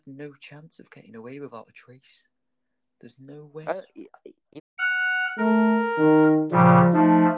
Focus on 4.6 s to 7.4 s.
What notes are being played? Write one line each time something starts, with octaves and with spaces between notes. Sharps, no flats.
F#5 F6
A3 A#4
D#3
A#2 C#3 F3 G3
F3 A3 D#4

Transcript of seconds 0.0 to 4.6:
no chance of getting away without a trace. There's no way. Uh, he, he